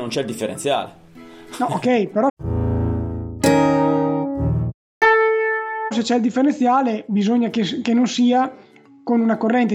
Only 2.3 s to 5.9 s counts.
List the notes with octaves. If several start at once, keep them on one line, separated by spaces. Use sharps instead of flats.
A1 E2
D#3 C#4 D#4 A#4
A#1 D#2
A4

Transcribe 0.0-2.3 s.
non c'è il differenziale. No, ok, però